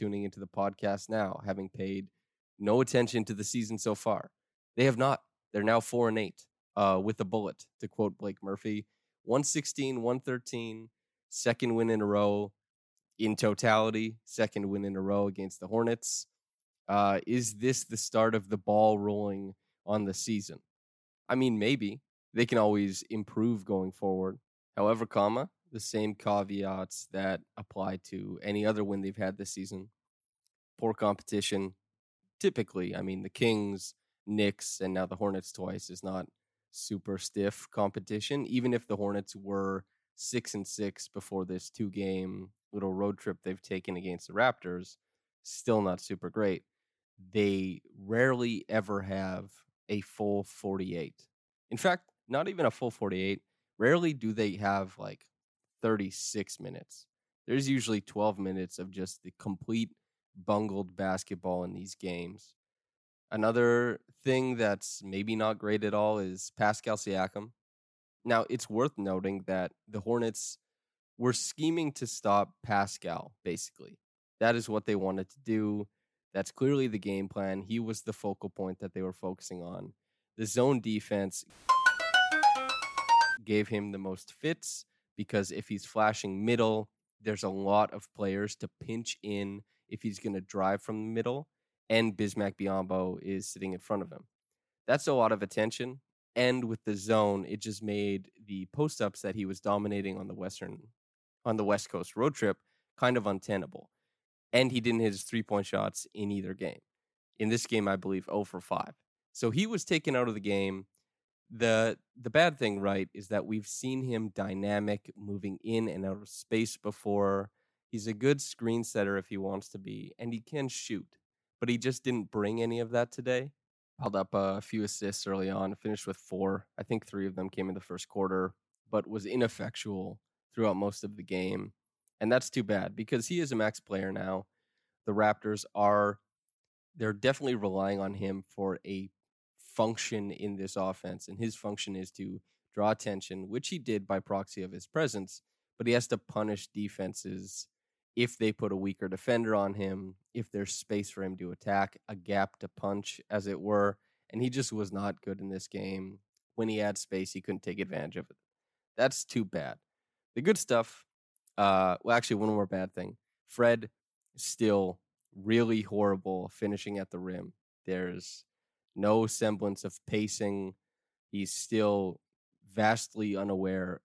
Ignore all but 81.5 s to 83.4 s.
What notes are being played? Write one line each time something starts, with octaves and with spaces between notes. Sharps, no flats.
C6
F#6
E5
F#5
D#4
G#5
C4
E6
C#6
C#6
A#5
G6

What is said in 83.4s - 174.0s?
gave him the most fits because if he's flashing middle, there's a lot of players to pinch in if he's going to drive from the middle, and Bismack Biyombo is sitting in front of him. That's a lot of attention. And with the zone, it just made the post ups that he was dominating on the western, on the West Coast road trip, kind of untenable. And he didn't hit his three point shots in either game. In this game, I believe 0 for 5. So he was taken out of the game. The the bad thing, right, is that we've seen him dynamic, moving in and out of space before. He's a good screen setter if he wants to be, and he can shoot. But he just didn't bring any of that today held up a few assists early on, finished with four. I think three of them came in the first quarter, but was ineffectual throughout most of the game. And that's too bad because he is a max player now. The Raptors are they're definitely relying on him for a function in this offense and his function is to draw attention, which he did by proxy of his presence, but he has to punish defenses if they put a weaker defender on him, if there's space for him to attack, a gap to punch, as it were. And he just was not good in this game. When he had space, he couldn't take advantage of it. That's too bad. The good stuff, uh, well, actually, one more bad thing. Fred still really horrible finishing at the rim. There's no semblance of pacing. He's still vastly unaware